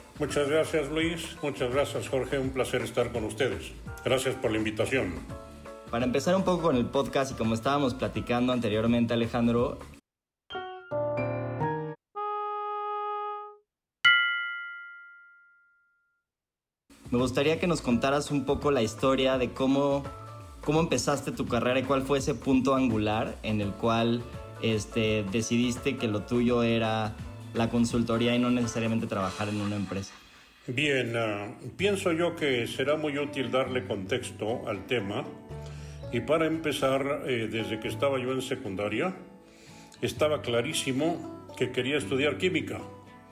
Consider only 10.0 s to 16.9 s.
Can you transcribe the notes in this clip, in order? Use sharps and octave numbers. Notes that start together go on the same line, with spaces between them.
F#4 F6 G7
D#1 D4
D#1 C4 D7
D#3 A#4 G#5
G#4
F6 B6 C7 F#7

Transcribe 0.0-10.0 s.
Muchas gracias Luis, muchas gracias Jorge, un placer estar con ustedes. Gracias por la invitación. Para empezar un poco con el podcast y como estábamos platicando anteriormente Alejandro,